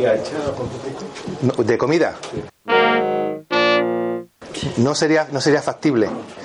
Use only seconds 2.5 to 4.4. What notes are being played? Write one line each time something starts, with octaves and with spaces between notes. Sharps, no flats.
G#2 D#3 F#3 A#3
A#2 F3 D4